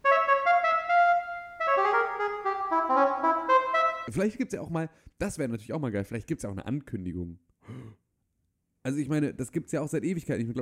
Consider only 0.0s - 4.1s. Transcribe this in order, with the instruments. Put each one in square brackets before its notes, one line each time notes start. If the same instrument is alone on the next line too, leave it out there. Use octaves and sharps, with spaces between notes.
[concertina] C#5
E5
C#5
F5
E5
F5
E5
C#5
G4
G#4
A#4
G#4
G4
E4
C4
C#4
E4
C5
E5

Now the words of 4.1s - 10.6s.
Vielleicht gibt es ja auch mal, das wäre natürlich auch mal geil, vielleicht gibt es ja auch eine Ankündigung. Also ich meine, das gibt es ja auch seit Ewigkeiten. Ich glaube,